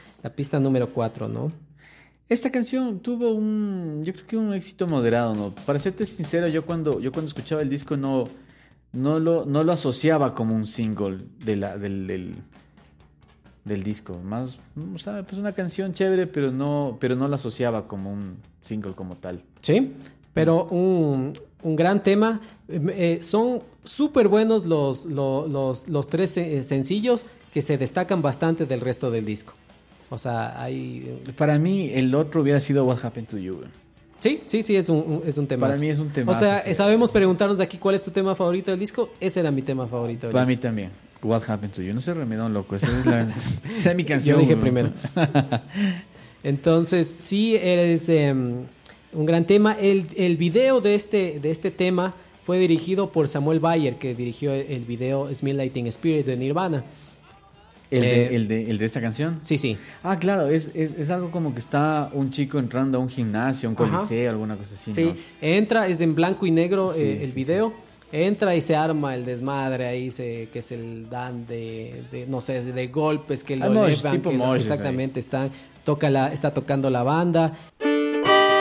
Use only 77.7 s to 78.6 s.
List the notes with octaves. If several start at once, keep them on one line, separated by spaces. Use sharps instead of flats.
D4 A4
G4 D#5 B5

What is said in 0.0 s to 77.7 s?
la pista número 4, ¿no? Esta canción tuvo un, yo creo que un éxito moderado, ¿no? Para serte sincero, yo cuando, yo cuando escuchaba el disco no, no lo, no lo asociaba como un single del, del, del disco. Más, pues una canción chévere, pero no, pero no la asociaba como un single como tal. Sí, pero un, un gran tema. Eh, son súper buenos los, lo- los, los tres eh, sencillos que se destacan bastante del resto del disco. O sea, hay... Para mí, el otro hubiera sido What Happened to You. Sí, sí, sí, es un, es un tema. Para mí es un O temazo, sea, sí. sabemos preguntarnos aquí cuál es tu tema favorito del disco. Ese era mi tema favorito del Para disco. mí también. What Happened to You. No sé, remedón, loco. Esa es, la, esa es mi canción. Yo dije primero. Entonces, sí, eres em, un gran tema. El, el video de este, de este tema fue dirigido por Samuel Bayer, que dirigió el, el video Smell Lighting Spirit de Nirvana. ¿El, de, Eh, el, de, ¿El de esta canción? Sí, sí. Ah, claro, es, es, es algo como que está un chico entrando a un gimnasio, un Ajá. coliseo, alguna cosa así, Sí, ¿no? entra, es en blanco y negro Sí, eh, el sí, video. Entra y se arma el desmadre ahí, se, que se el dan de, de, no sé, de, golpes que lo Ah, mosh, elevan, tipo que mosh, exactamente, están, toca la, está tocando la banda,